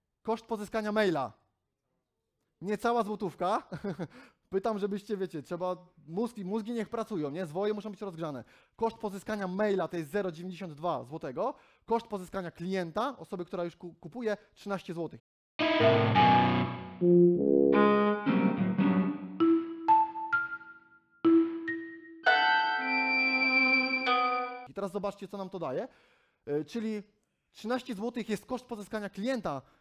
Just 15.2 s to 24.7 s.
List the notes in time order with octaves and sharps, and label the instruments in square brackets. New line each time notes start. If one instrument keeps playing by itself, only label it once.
[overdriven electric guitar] D#4 E4
[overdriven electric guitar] A2 C3 [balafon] A#4 E5
[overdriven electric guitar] F#2 B2 [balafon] G#5
[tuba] F3
C#2
[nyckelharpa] G#3
[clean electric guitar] F#3 G3 A3 A#3 C4 C#4
A2 F3 F#3
F#3 G3 B3 C#4 D4
[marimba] E4
A5
F6
E4
A#6
[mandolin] A4 E5 F#5 [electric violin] G6
[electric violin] C4 D7
[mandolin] B3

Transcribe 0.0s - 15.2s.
Koszt pozyskania maila. Niecała złotówka. Pytam, żebyście, wiecie, trzeba, mózgi, mózgi niech pracują, nie? Zwoje muszą być rozgrzane. Koszt pozyskania maila to jest 0,92 zł. Koszt pozyskania klienta, osoby, która już ku- kupuje, 13 zł.